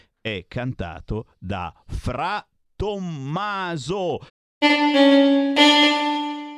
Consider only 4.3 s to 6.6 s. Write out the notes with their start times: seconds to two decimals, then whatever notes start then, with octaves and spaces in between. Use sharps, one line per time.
4.62 D4
4.94 C#4
5.56 D4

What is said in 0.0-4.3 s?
è cantato da Fra Tommaso.